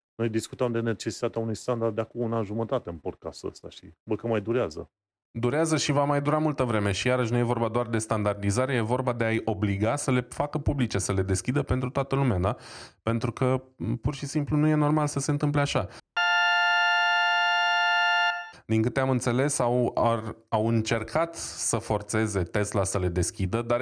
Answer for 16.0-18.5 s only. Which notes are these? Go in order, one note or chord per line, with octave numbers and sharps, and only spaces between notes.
F5 A5 F6